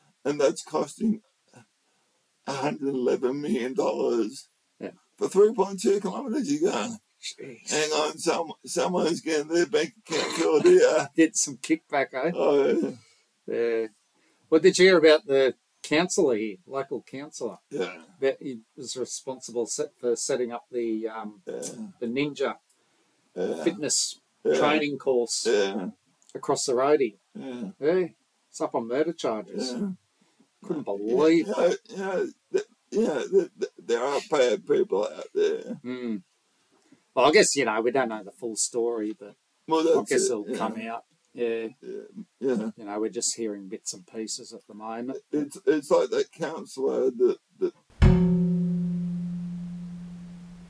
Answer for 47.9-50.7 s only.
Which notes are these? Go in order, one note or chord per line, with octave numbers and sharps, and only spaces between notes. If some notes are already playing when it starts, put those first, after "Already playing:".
F3 F#3